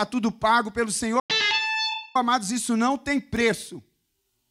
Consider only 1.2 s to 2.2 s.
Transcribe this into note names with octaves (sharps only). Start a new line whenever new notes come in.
A4
G#4
A5